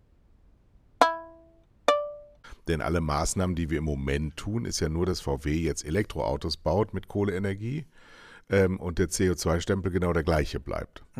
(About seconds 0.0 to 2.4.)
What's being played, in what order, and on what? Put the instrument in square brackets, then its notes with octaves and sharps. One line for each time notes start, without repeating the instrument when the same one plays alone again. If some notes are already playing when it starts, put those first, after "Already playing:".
[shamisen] E4
D5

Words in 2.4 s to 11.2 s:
Denn alle Maßnahmen, die wir im Moment tun, ist ja nur, dass VW jetzt Elektroautos baut mit Kohleenergie ähm, und der CO2-Stempel genau der gleiche bleibt.